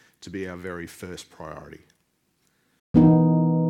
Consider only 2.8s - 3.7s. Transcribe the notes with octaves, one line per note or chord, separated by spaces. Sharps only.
E3 B3 D#4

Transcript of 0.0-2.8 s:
to be our very first priority.